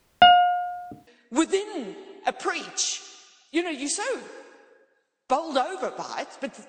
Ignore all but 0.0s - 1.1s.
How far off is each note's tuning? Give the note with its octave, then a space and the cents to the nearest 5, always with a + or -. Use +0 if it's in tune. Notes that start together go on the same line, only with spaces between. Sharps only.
F5 +35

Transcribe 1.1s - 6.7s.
within a preach, you know, you're so bowled over by it, but